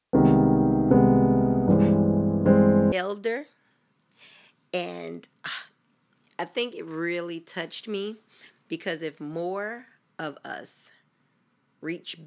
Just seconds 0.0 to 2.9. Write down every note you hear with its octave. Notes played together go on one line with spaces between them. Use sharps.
C2 C3 D#3 G#3 B3
C2 C3 D#3 G#3 B3
G2 E3 G#3 C4
G2 E3 G#3 C4